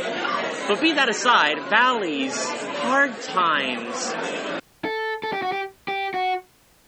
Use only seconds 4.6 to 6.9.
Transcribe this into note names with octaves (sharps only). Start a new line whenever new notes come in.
A4
A4
G4
F#4
G4
G4
F#4